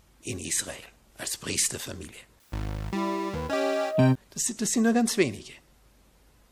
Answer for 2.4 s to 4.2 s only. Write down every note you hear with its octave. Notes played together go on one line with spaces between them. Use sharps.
G#1
G3 E4
D#2 B4
C#4 G4 D#5
C3 G5